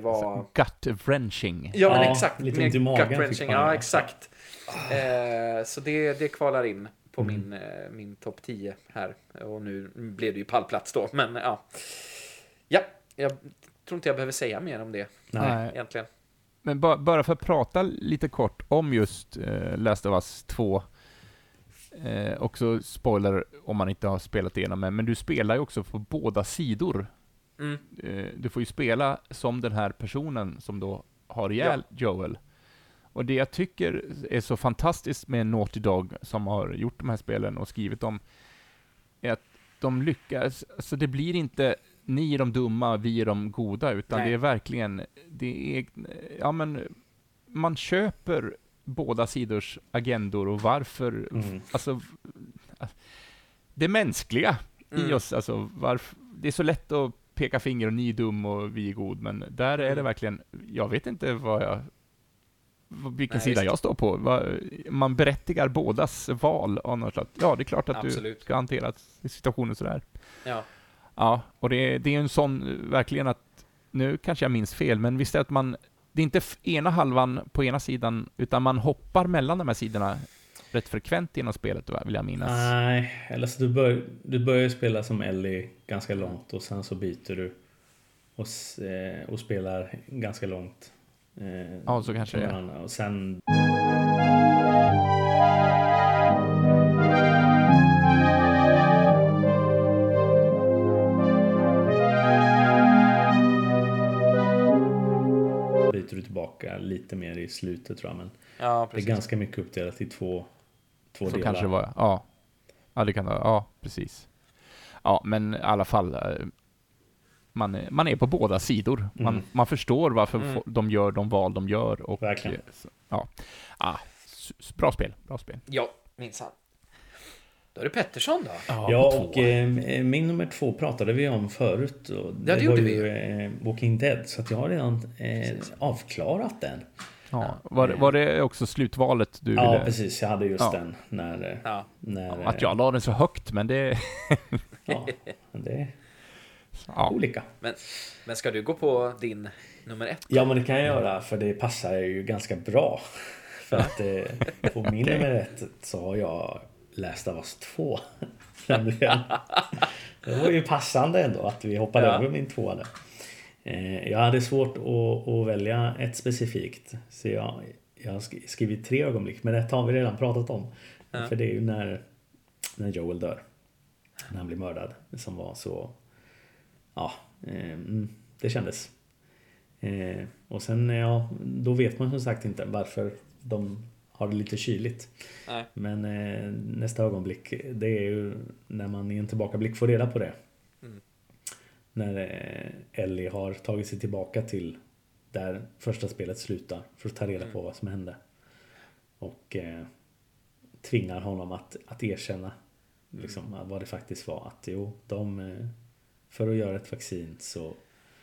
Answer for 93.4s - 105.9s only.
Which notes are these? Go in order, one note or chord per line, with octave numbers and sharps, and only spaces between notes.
G#2 D#3 G#3 B3 G#5
G#2 D#3 G#3 B3
G#2 D#3 G#3 B3 F5
G#2 D#3 G#3 B3
D#5
F5
G2 D3 G3 G5
B5
G2 D3 G3 G#5
D#5
F5
G2 D3 G3 D#5
G2 D3 G3 D#5
G#2 D#3 G3 B3
G#2 D#3 G3 B3
G#2 D#3 G3 B3 F5
G5
F5
G#2 D#3 G3 B3
F2 D3 F3 C4 G#5
F2 D3 F3 C4 G5
D#5
F2 D3 F3 C4 D5
D#5
F2 D3 F3 C4 D5
G#2 D#3 G3
D5
G#2 D#3 G3 C5
G#2 D#3 G3
G#2 D#3 G3 C5
G#2 F3 G#3 C4
G#2 F3 G#3 C4
G#2 F3 G#3 C4 D5
G#2 F3 G#3 C4
B2 G#3 B3 D#5
F5
G5
B2 G#3 B3 G#5
G#5
B2 G#3 B3 F5
B2 G#3 B3 F5
B2 G3 B3 D#5
B2 G3 B3
B2 G3 B3
B2 G3 B3 B4
C3 G3 C4 G#4
C3 G3 C4
C3 G3 C4
C3 G3 C4 C5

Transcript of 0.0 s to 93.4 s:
var... Gut-wrenching. Ja, men Ja, exakt. lite Mer ont i magen Ja, exakt. Eh, så det, det kvalar in på Mm. min, eh, min topp 10 här. Och nu blev det ju pallplats då, men ja. Ja, jag tror inte jag behöver säga mer om det Nej. egentligen. Men ba bara för att prata lite kort om just eh, Last of Us 2. Eh, också spoiler om man inte har spelat igenom det, men du spelar ju också på båda sidor. Mm. Eh, du får ju spela som den här personen som då har ihjäl Joel. Och det jag tycker är så fantastiskt med Naughty Dog som har gjort de här spelen och skrivit dem, är att de lyckas, alltså det blir inte ni är de dumma, vi är de goda, utan Nej. det är verkligen, det är, ja men, man köper båda sidors agendor och varför, Mm. alltså, det mänskliga i Mm. oss, alltså varför, det är så lätt att peka finger och ni är dum och vi är god, men där är det Mm. verkligen, jag vet inte vad jag, vilken Nej, sida jag står på. Man berättigar bådas val av något slags, ja det är klart att du Absolut. ska hantera situationen sådär. Ja. Ja, och det, det är en sån, verkligen att, nu kanske jag minns fel, men visst är det att man, det är inte ena halvan på ena sidan, utan man hoppar mellan de här sidorna rätt frekvent genom spelet, vill jag minnas. Nej, eller så du, bör, du börjar spela som Ellie ganska långt och sen så byter du och, eh, och spelar ganska långt. Eh, Ja, så kanske det är. Och sen